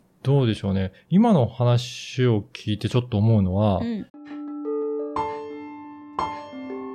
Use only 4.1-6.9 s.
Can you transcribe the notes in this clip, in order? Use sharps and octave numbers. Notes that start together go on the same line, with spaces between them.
D4
D4
D4
A4
D4
D5
A4 A5 C6
D4
D4
D4
D4
D4
D5 A5 C6
D5
C4
G4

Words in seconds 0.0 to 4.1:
どうでしょうね。今の話を聞いてちょっと思うのは、うん。